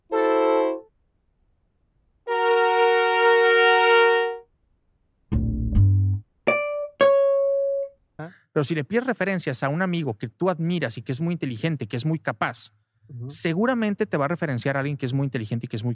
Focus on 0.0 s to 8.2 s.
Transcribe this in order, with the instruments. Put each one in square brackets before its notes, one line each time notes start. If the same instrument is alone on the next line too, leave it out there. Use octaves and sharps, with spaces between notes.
[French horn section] E4 F#4 C5 [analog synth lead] A4
[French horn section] F#4 A#4
[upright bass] D1 A#1
G2 B3
[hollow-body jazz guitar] D5
C#5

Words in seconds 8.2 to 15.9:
Pero si le pides referencias a un amigo que tú admiras y que es muy inteligente, que es muy capaz, seguramente te va a referenciar a alguien que es muy inteligente y que es muy